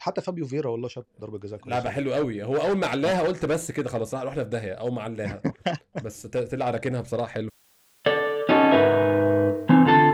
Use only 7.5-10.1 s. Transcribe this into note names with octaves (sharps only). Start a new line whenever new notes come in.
A4 D5
C#4 D#4 F#4 A4
G#2 D#4 A#4 B4 E5
E3 C4 D#4
D3 F4 A4 A5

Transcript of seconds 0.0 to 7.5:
حتى فابيو فيرا والله شاط ضربة جزاء لعبه كويسه حلو قوي. هو أول ما علاها قلت بس كده خلاص رحنا في داهية. أول ما علاها بس طلع راكنها بصراحة حلو.